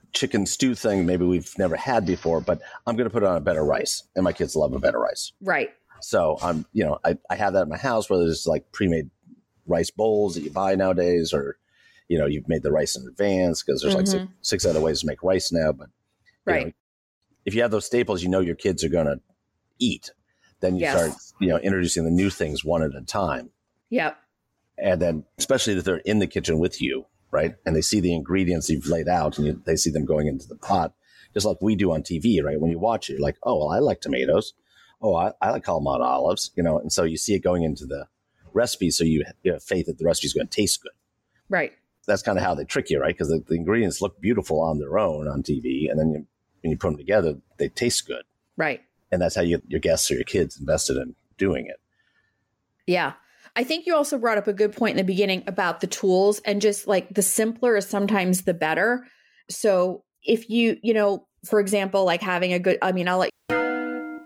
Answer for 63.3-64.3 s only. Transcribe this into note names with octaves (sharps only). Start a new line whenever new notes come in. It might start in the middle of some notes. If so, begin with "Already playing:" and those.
B3 D#4 F5 F6 C7